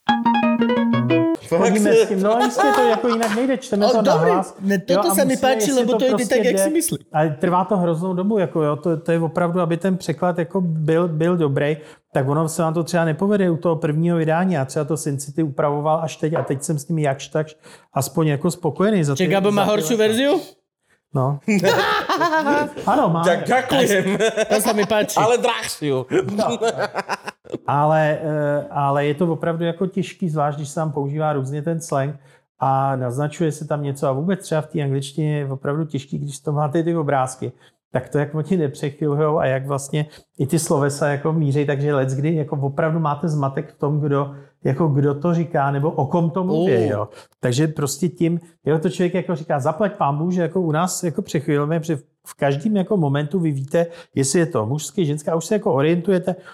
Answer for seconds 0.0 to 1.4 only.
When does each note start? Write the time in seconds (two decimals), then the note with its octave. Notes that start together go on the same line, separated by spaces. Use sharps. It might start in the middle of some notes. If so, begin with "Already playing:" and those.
0.09 A#3 G#5
0.25 A#3 A#5
0.34 G#5
0.43 A#3 D#5
0.59 A#3 A#4
0.69 B4
0.76 A#3 C#5
0.93 B2 C#5
1.10 E4 B4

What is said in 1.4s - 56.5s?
Fakt? Chodíme s tím, no jistě to jako jinak nejde, čteme O, to dobrý. nahlas. Ne, toto Jo, a sa mi jestli lebo to ide prostě tak, jak si myslí. Ale trvá to hroznou dobu, jako jo, to, to je opravdu, aby ten překlad jako byl, byl dobrý, tak ono se vám to třeba nepovede u toho prvního vydání. Já třeba to Sin City upravoval až teď a teď jsem s tím jakž takž aspoň jako spokojený. Za Gabo má leta. verziu? No. ano, má. Ďak, ďakujem, To sa mi páči. ale drahšiu. Ale, eh, ale je to opravdu jako těžký, zvlášť když se tam používá různě ten slang a naznačuje se tam něco a vůbec třeba v té angličtině je opravdu těžký, když to máte ty obrázky, tak to jak oni nepřechylujou a jak vlastně i ty slovesa jako míří, takže let kdy jako opravdu máte zmatek v tom, kdo, jako kdo to říká nebo o kom to mluví. Uh. Jo. Takže prostě tím, jo, to člověk jako říká, zaplať pámbu, že jako u nás jako přechylujeme, protože v každém jako momentu vy víte, jestli je to mužský, ženská, už se jako orientujete,